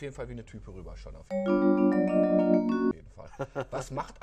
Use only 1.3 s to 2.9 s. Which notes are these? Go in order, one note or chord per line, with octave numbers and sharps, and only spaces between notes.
G3 C#5
B3 D4 F4
G3
B3 D4 F4
F#3 D5
A#3 D4 F4 D#5
F#3
A#3 D4 F4
A#3
C#4 F#4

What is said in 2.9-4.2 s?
jeden Fall. Was macht